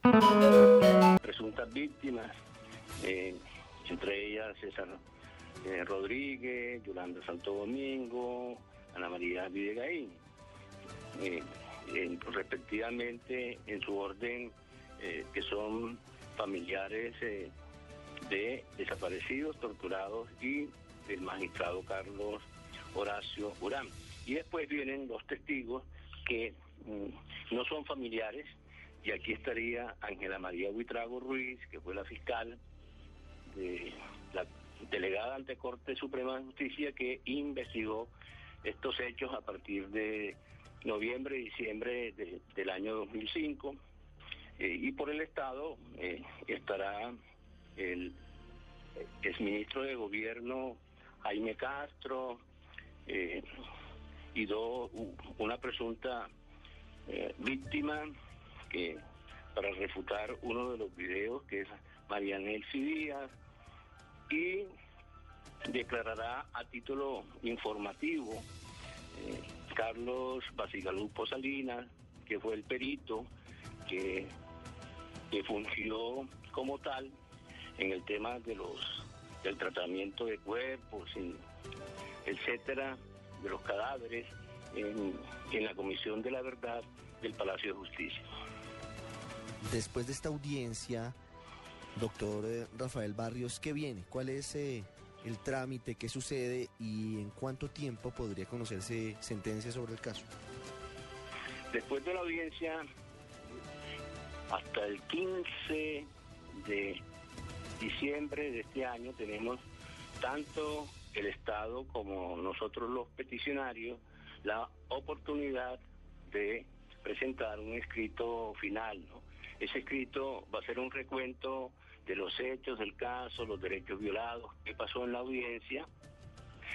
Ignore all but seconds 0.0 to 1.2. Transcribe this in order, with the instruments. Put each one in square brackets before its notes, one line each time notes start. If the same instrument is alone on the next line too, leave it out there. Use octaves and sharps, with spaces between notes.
[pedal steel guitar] B3
A3
[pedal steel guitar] G#3 [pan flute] B5
[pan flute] C#5
B4
[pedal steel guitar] F#3 [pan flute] D#5
[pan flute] A5